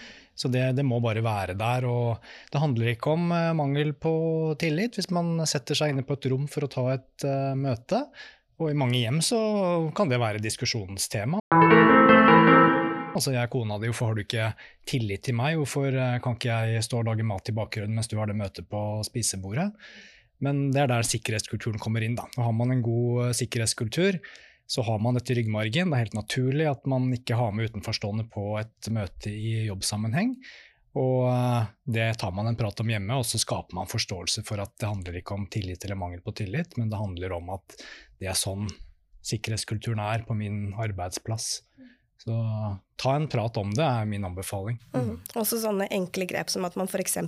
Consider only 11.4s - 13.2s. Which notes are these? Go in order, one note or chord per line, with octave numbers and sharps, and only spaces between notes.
E3
A4
A3 A#4
C4
A3 C5
E3 A#4
C4 A#4